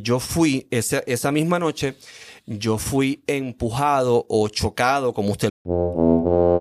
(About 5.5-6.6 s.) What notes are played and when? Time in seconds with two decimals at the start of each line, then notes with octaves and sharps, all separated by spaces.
5.67 F2
5.95 E2
6.22 F2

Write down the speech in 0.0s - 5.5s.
yo fui, esa, esa misma noche, yo fui empujado o chocado, como usted